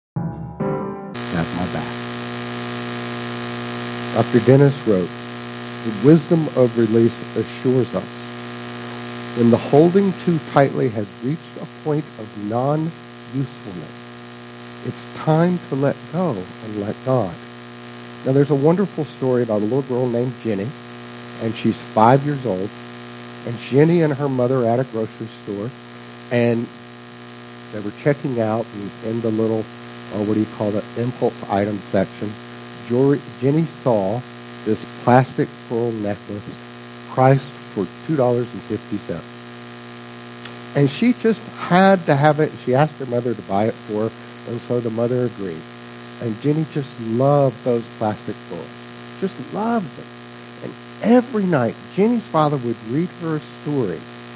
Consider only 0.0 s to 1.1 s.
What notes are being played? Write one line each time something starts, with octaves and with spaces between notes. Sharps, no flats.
D2
D3 G3 C4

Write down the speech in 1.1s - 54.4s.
have my back. Dr. Dennis wrote, The wisdom of release assures us when the holding too tightly has reached a point of non-usefulness, it's time to let go and let God. Now, there's a wonderful story about a little girl named Jenny, and she's five years old. And Jenny and her mother at a grocery store, and they were checking out and in the little, uh, what do you call it, impulse item section. Jenny saw this plastic pearl necklace priced for $2.50. And she just had to have it. She asked her mother to buy it for her, and so the mother agreed. And Jenny just loved those plastic pearls. Just loved them. Every night, Jenny's father would read her a story.